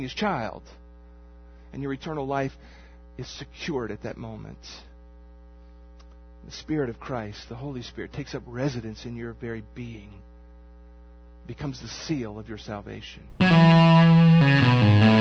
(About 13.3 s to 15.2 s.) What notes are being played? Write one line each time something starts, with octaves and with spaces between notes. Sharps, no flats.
F#3
E3
C#3
B2
G#2
A2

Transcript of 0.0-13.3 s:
His child. And your eternal life is secured at that moment. The Spirit of Christ, the Holy Spirit, takes up residence in your very being, becomes the seal of your salvation.